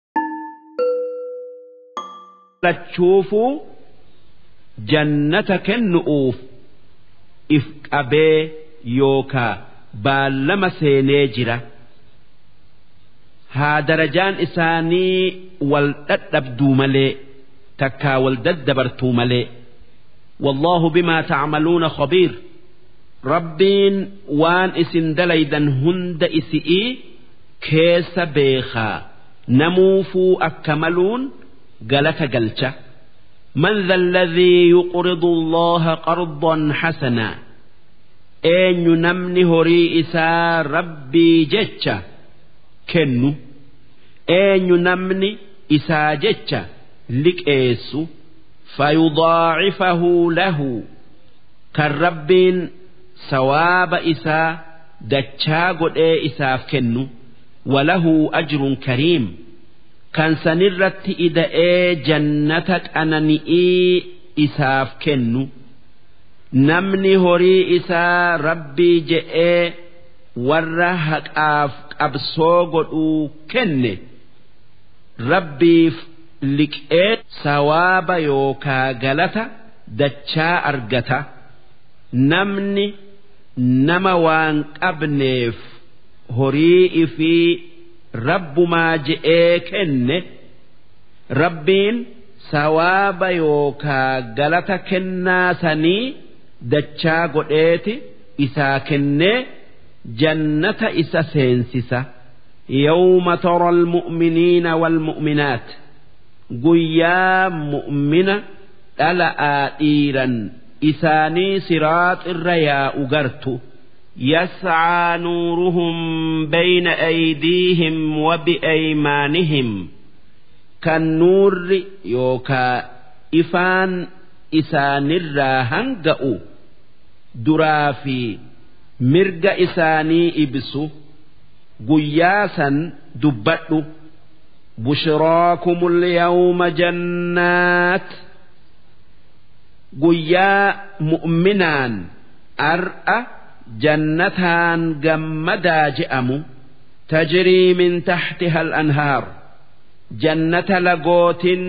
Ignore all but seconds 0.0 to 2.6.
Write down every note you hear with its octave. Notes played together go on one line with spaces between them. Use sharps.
D#4
B4
D6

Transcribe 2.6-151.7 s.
lachuufu jannata kennu'uuf if qabee yookaa baallama seenee jira. Haa darajaan isaanii wal dhadhabduu malee. takkaa wal daddabartuu malee. Wallahu bimaa tacmaluuna khabiir. Rabbiin waan isin dalaydan hunda isi'ii keessa beekaa namuufuu akka maluun galata galcha. Man dha alladhii yuqridu allaha qardan hasanaa eenyu namni horii isaa rabbii jecha? Kennu. Eenyu namni isaa jecha? Liqeessu. Fayudaacifahu lahu. Kan rabbiin sawaaba isaa dachaa godhee isaaf kennu. Walahu ajrun kariim kan sanirratti ida'ee jannata qanani'ii isaaf kennu. Namni horii isaa rabbii je'ee warra haqaaf qabsoo godhuu kenne. Rabbiif liqee sawaaba yookaa galata dachaa argata. Namni nama waan qabneef horii fi rabbumaa je'ee kenne rabbiin sawaaba yookaa galata kennaa sanii dachaa godheeti isaa kennee jannata isa seensisa. Yawma tora almu'miniina walmu'minaat. Guyyaa mu'mina dhala'aa dhiiran isaanii siraaxirra yaa'u gartu. يسعى نورهم بين أيديهم وبأيمانهم كالنور يوكا إفان إسان الراهنقأ درافي مرق إساني إبسو قياسا دبتو بشراكم اليوم جنات قيا مؤمنان أرأى جنتان جمدا جأم تجري من تحتها الأنهار جنة لقوت